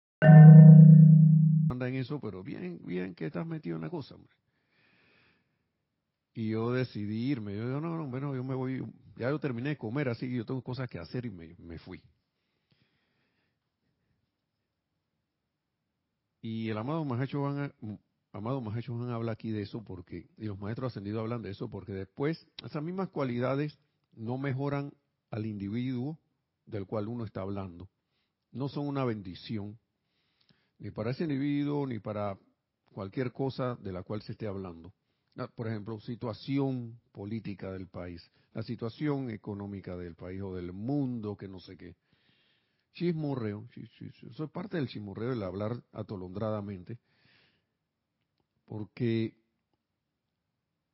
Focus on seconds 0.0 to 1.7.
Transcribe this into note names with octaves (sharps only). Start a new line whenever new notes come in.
D#3 E3 F#3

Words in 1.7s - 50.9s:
anda en eso, pero bien, bien que estás metido en la cosa, hombre. Y yo decidí irme. Yo digo, no, no, bueno, yo me voy. Ya yo terminé de comer, así que yo tengo cosas que hacer y me, me fui. Y el amado Mahacho van a, Amado Maestro han habla aquí de eso porque, y los maestros ascendidos hablan de eso porque después esas mismas cualidades no mejoran al individuo del cual uno está hablando. No son una bendición, ni para ese individuo, ni para cualquier cosa de la cual se esté hablando. Ah, por ejemplo, situación política del país, la situación económica del país o del mundo, que no sé qué. Chismorreo, eso es parte del chismorreo, el hablar atolondradamente porque